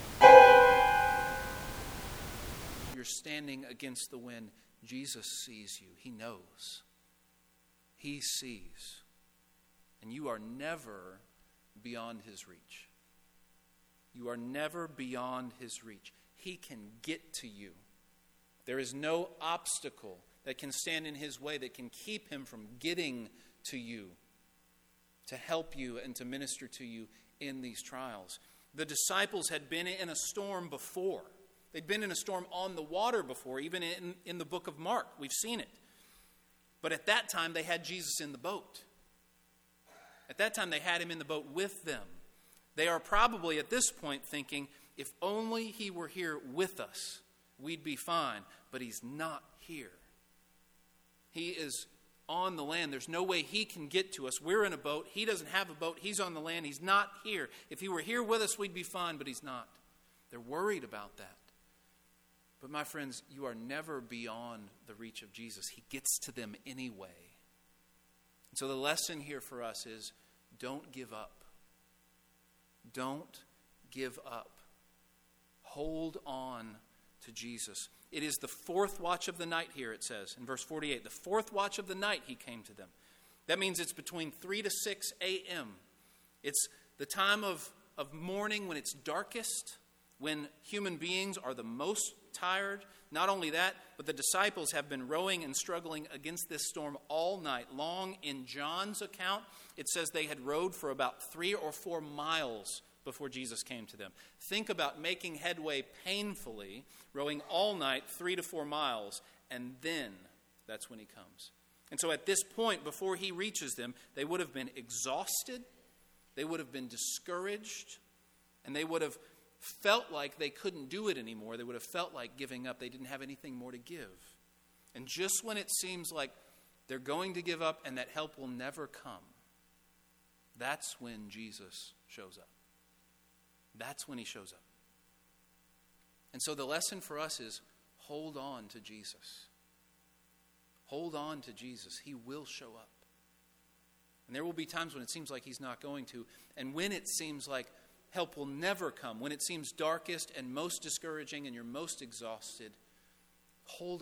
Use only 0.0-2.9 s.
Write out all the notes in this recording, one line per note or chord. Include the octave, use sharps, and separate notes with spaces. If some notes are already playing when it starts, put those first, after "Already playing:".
B4 C5 G5 G#5 B5